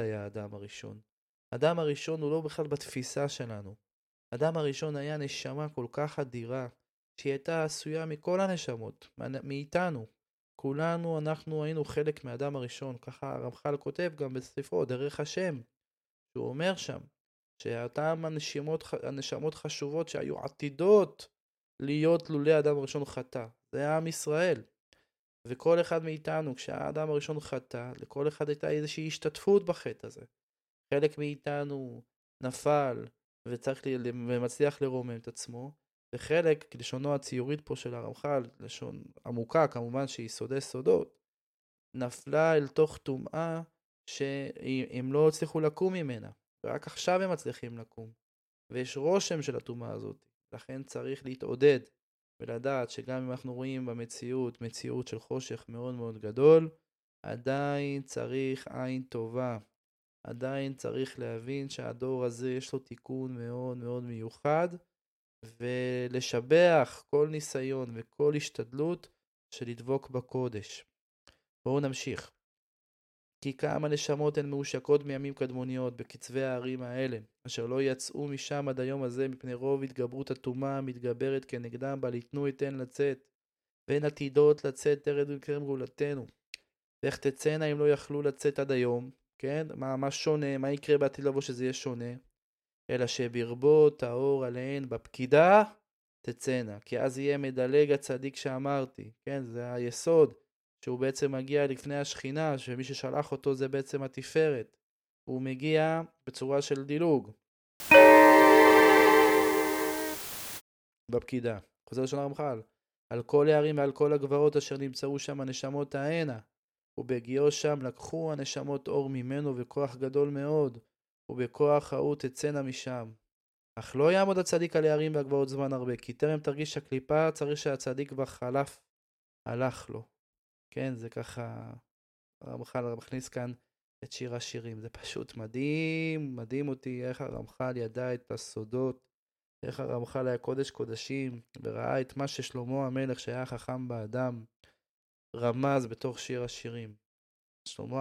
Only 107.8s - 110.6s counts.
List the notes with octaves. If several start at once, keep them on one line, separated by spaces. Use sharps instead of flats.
D#4 G4 A4 C5 C#5 D#7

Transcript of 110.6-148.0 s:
בפקידה. חוזר לשון הרמח"ל. על כל הערים ועל כל הגברות אשר נמצאו שם הנשמות ההנה. ובהגיעו שם לקחו הנשמות אור ממנו וכוח גדול מאוד, ובכוח ההוא תצאנה משם. אך לא יעמוד הצדיק על הערים והגבעות זמן הרבה, כי טרם תרגיש הקליפה צריך שהצדיק כבר חלף, הלך לו. כן, זה ככה הרמח"ל מכניס כאן את שיר השירים. זה פשוט מדהים, מדהים אותי איך הרמח"ל ידע את הסודות, איך הרמח"ל היה קודש קודשים, וראה את מה ששלמה המלך, שהיה חכם באדם, רמז בתוך שיר השירים. שלמה